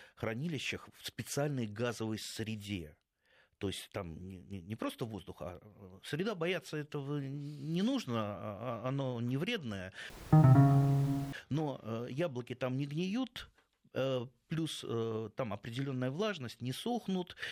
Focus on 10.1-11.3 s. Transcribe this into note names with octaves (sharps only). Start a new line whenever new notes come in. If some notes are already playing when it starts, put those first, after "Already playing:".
D#3
C3
C#3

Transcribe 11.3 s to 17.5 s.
но яблоки там не гниют, Э, плюс э, там определенная влажность, не сохнут